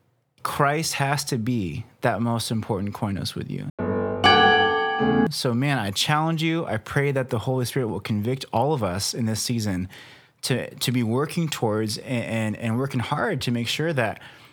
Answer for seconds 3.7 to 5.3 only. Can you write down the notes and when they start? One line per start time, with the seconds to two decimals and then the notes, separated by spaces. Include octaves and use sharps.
3.79 G1
4.24 A4 F#5 G5 D6 G#6 F#7
4.99 E2 C#3 A3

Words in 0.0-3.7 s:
Christ has to be that most important koinos with you.